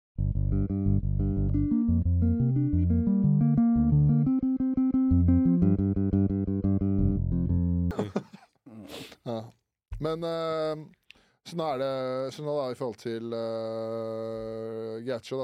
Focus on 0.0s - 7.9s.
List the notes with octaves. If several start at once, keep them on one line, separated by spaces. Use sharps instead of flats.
G1
G1
G2
G2
G1
G1
G2
G1
D4
A#3
F2
F2
A#3
C3
D4
F2
A#3
G3
D3
A#3
A#3
D2
D3
A#3
C4
C4
C4
C4
C4
F2
C4
F3
G2
G2
G2
G2
G2
G2
G2
G2
F1
F1
F2
F2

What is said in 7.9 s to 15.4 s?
Ja. Men eh, så nå er det sånn da i forhold til uh, Gaucho.